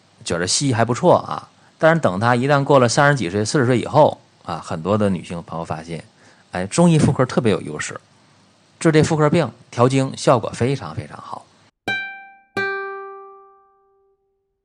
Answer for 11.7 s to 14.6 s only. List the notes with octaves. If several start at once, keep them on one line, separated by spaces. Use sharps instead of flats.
G5
G4